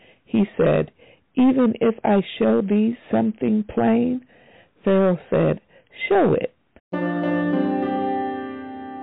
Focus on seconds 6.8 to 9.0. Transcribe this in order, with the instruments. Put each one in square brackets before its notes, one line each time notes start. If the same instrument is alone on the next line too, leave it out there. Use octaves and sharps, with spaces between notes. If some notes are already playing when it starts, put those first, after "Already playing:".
[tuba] F3 [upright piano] D4
[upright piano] D4
[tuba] G3 [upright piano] C4
[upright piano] G4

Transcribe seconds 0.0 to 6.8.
He said, Even if I show thee something plain? Pharaoh said, Show it.